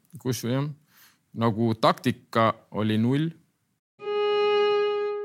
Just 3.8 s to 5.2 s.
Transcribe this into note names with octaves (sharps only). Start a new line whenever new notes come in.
G#4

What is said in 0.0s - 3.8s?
kus jah, nagu taktika oli null.